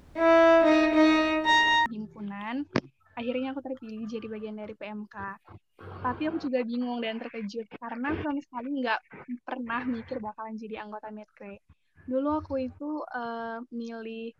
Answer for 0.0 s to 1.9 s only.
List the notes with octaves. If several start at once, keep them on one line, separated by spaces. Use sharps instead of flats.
E4
D#4
D#4
A#5